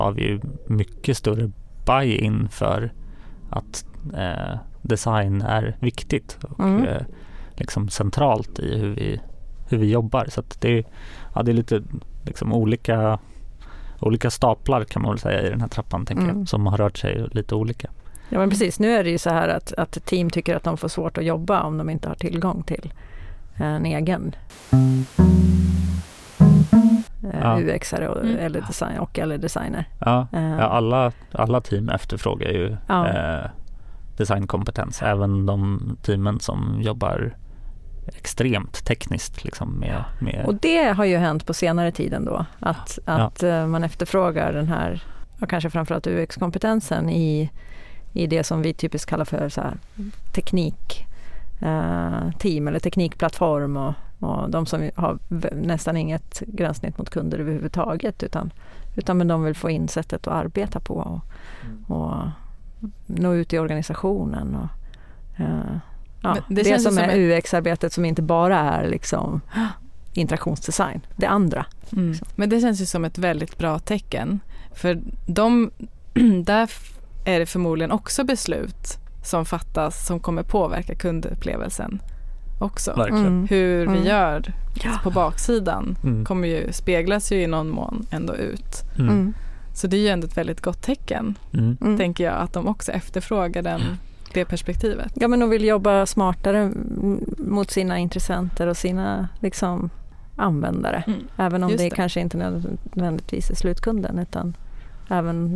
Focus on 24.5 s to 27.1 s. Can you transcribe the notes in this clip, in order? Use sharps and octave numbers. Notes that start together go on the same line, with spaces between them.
C3
E2 F#3
E1 D#3 F#3 G#3
A3 A#3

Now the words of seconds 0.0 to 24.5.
har vi ju mycket större buy-in för att eh, design är viktigt och Mm. eh, liksom centralt i hur vi, hur vi jobbar. Så att det, ja, det är lite liksom olika olika staplar kan man väl säga i den här trappan tänker Mm. jag, som har rört sig lite olika. Ja men precis, nu är det ju så här att, att team tycker att de får svårt att jobba om de inte har tillgång till en egen